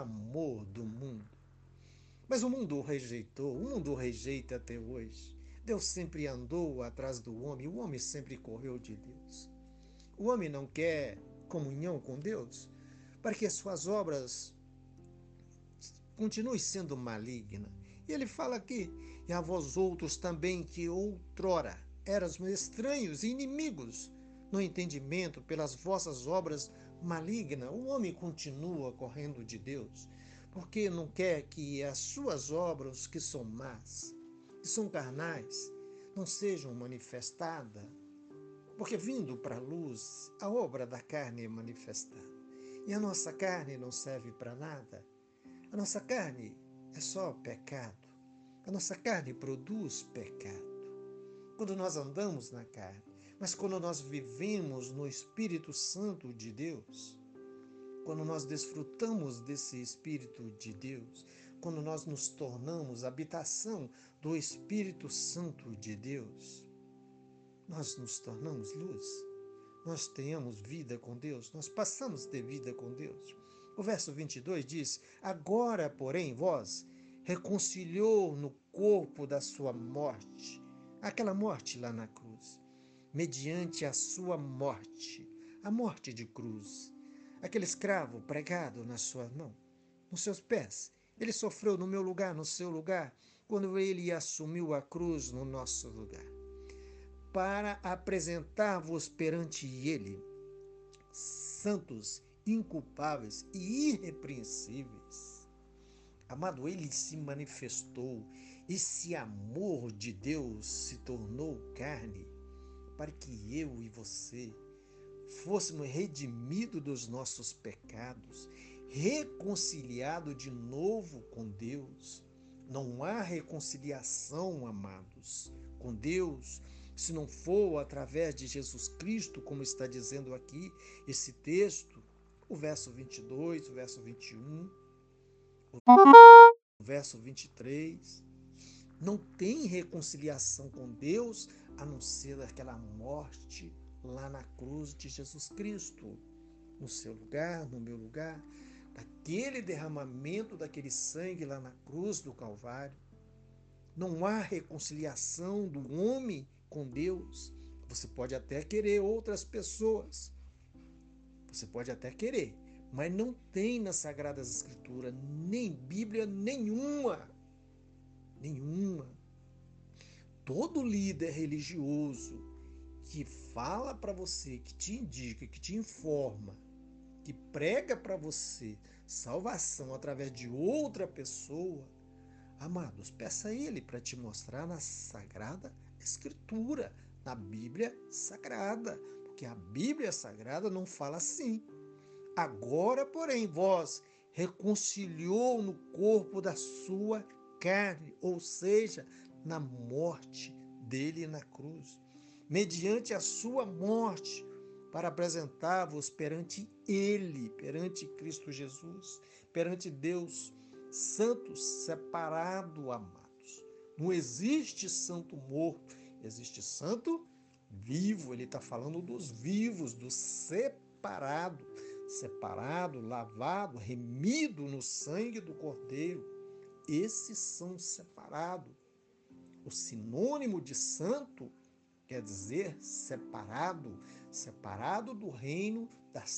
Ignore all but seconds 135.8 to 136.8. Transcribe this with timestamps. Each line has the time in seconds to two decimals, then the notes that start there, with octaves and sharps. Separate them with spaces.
135.88 B3
135.97 G4
136.05 C#4
136.13 A#4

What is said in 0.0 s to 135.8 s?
amor do mundo. Mas o mundo o rejeitou, o mundo o rejeita até hoje. Deus sempre andou atrás do homem, o homem sempre correu de Deus. O homem não quer comunhão com Deus para que as suas obras continuem sendo malignas e ele fala aqui: E a vós outros também que outrora eras estranhos e inimigos no entendimento pelas vossas obras malignas. O homem continua correndo de Deus, porque não quer que as suas obras, que são más, que são carnais não sejam manifestadas, porque vindo para a luz, a obra da carne é manifestada. E a nossa carne não serve para nada. A nossa carne é só pecado. A nossa carne produz pecado. Quando nós andamos na carne, mas quando nós vivemos no Espírito Santo de Deus, quando nós desfrutamos desse Espírito de Deus, quando nós nos tornamos habitação do Espírito Santo de Deus, nós nos tornamos luz. Nós tenhamos vida com Deus, nós passamos a ter vida com Deus. O verso 22 diz: Agora, porém, vós reconciliou no corpo da sua morte, aquela morte lá na cruz, mediante a sua morte, a morte de cruz aquele escravo pregado na sua mão, nos seus pés. Ele sofreu no meu lugar, no seu lugar, quando ele assumiu a cruz no nosso lugar. Para apresentar-vos perante ele, santos, inculpáveis e irrepreensíveis. Amado, ele se manifestou, esse amor de Deus se tornou carne para que eu e você fôssemos redimidos dos nossos pecados, reconciliados de novo com Deus. Não há reconciliação, amados, com Deus, se não for através de Jesus Cristo, como está dizendo aqui esse texto, o verso 22, o verso 21, o